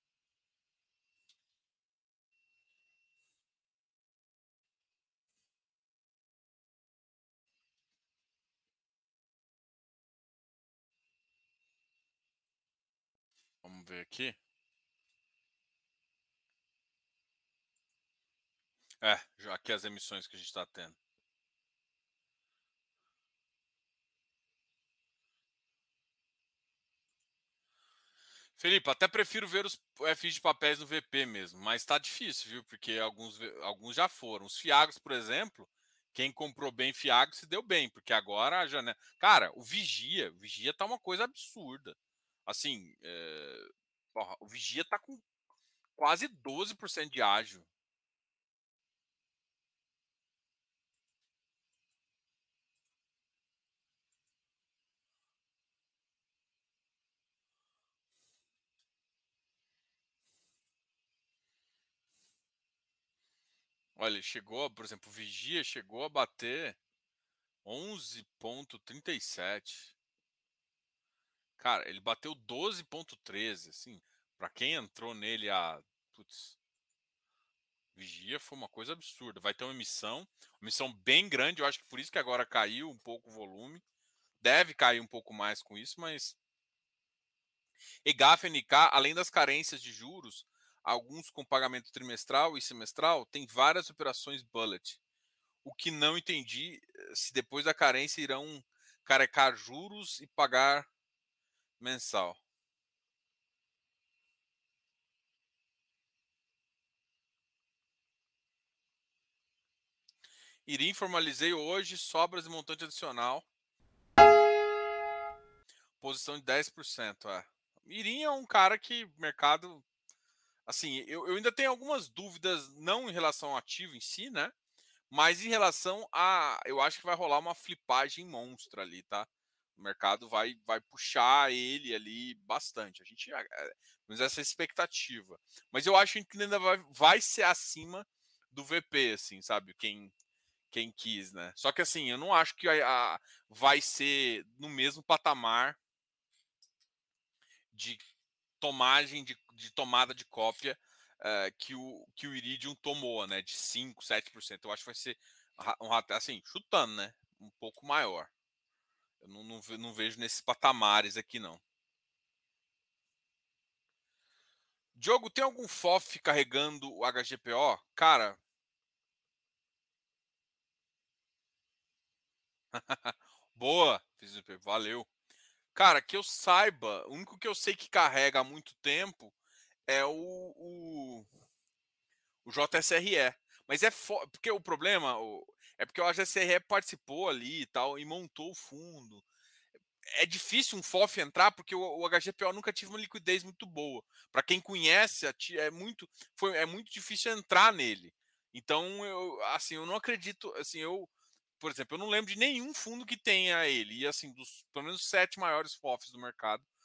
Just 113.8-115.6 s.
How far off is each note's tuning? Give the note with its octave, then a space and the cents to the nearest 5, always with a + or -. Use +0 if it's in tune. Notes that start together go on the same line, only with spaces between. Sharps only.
G#4 +10 F5 -40 G#5 +0